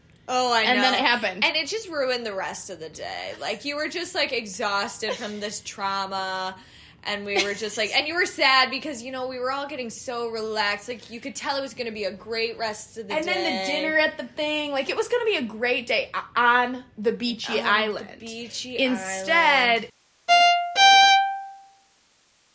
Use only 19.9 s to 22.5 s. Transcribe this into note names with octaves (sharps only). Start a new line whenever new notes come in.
F5
G5